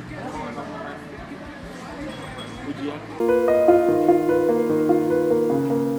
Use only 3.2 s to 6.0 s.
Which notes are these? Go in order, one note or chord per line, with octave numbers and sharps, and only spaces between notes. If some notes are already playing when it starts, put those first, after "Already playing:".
Already playing: A#3 F4
B4
D#5
F4
D#3
F4
B4
A#3
D#3
F4
B4
A#3
C#3
A#3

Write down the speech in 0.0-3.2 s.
Omongan-omongan ujian.